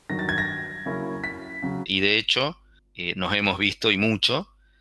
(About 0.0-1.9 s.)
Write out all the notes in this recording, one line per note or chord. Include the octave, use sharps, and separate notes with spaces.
G2 D#3 F#3 A#6
A6
G#6
A#6
C#3 F#3 A#3 C#4 E4
B6
C#3 F#3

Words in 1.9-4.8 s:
Y de hecho, eh, nos hemos visto y mucho.